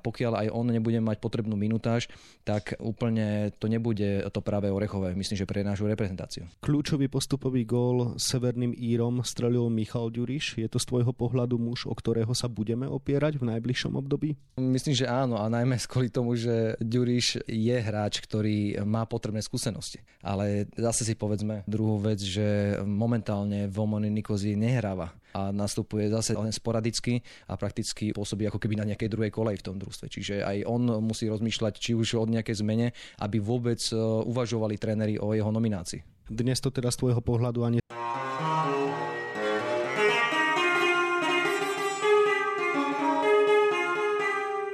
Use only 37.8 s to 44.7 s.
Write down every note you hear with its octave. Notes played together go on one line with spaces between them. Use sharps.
A#2
C3
D#3
C#3
A#2
G#2
A#2
C3
G#3
A#3
D#4
F4
G4
F4
D#4
F4
G4
G4
G4
G#4
G4
F4
C#4
C#4
D#4
G#4
G#4
F4
G#4
G4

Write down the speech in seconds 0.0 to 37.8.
pokiaľ aj on nebude mať potrebnú minutáž, tak úplne to nebude to práve orechové, myslím, že pre našu reprezentáciu. Kľúčový postupový gól Severným Írom strelil Michal Ďuriš. Je to z tvojho pohľadu muž, o ktorého sa budeme opierať v najbližšom období? Myslím, že áno a najmä kvôli tomu, že Ďuriš je hráč, ktorý má potrebné skúsenosti. Ale zase si povedzme druhú vec, že momentálne Vomony Nikozi nehráva a nastupuje zase len sporadicky a prakticky pôsobí ako keby na nejakej druhej kolej v tom družstve. Čiže aj on musí rozmýšľať či už o nejakej zmene, aby vôbec e, uvažovali tréneri o jeho nominácii. Dnes to teda z tvojho pohľadu ani